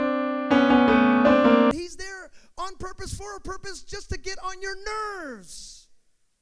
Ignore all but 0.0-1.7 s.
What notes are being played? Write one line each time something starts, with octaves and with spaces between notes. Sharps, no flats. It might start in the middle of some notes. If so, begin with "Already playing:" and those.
Already playing: C4 D4
B3 C#4
B3 C#4
A3 B3
C4 D4
A#3 C4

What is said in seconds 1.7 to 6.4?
He's there on purpose, for a purpose, just to get on your nerves.